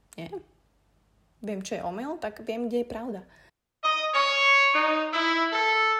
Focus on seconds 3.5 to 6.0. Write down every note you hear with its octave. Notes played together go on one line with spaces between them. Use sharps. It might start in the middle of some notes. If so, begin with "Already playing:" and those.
D#5
C#5
D#4
E4
A4